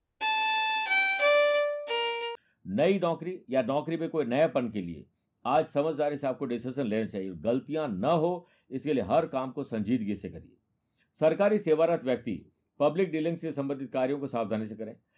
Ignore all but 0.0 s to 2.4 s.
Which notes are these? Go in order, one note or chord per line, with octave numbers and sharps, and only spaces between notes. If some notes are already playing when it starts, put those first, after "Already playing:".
A5
G5
D5
A#4